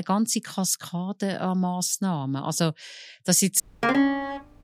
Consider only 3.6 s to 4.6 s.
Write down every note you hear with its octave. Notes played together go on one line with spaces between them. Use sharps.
A#3
C4
C#4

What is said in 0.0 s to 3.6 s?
ganze Kaskade an Massnahmen. Also, dass jetzt